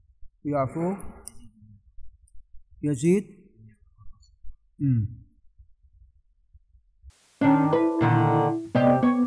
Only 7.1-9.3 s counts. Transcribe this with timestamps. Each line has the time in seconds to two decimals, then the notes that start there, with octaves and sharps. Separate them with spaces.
7.41 D#3 C#4 D4
7.73 E4 B4
8.01 A#2 D3 D#3
8.75 C3 B3 G4 D5 D#5
9.03 B3 C#5